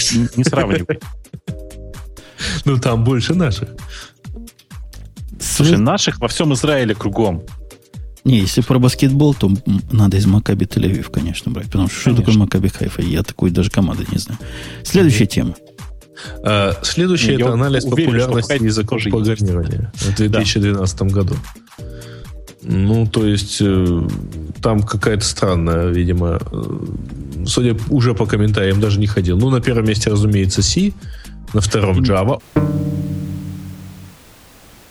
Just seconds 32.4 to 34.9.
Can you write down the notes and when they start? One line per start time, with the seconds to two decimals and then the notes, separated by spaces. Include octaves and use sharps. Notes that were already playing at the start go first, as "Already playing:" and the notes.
32.56 G1 F#2 D3 D#3